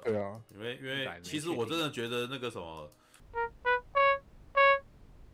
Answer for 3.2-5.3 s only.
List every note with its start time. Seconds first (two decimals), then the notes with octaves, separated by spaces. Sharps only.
3.35 A#4
3.66 B4
3.96 C#5
4.57 C#5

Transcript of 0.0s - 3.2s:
对啊，因为因为其实我真的觉得那个什么